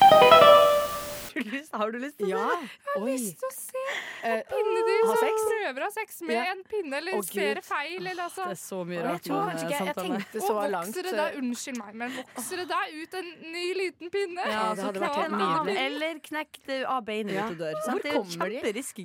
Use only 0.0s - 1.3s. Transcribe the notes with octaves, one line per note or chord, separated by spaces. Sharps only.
G5
D#5
B4
E5
D5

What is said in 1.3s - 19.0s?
Har du lyst, har du lyst til Ja. Jeg har Oi. lyst til å se Eh, pinnedyr ha som sex? prøver å ha sex med Ja. en pinne, eller oh, ser feil, eller altså. Det er så mye rart. jeg rart tror kanskje ikke jeg, jeg tenkte så langt. vokser det da, unnskyld meg, men vokser det da ut en ny liten pinne? Ja, det hadde vært helt nydelig. eller knekk det av beinet Ja. ut og dør. Hvor Sant? Det er jo kommer de?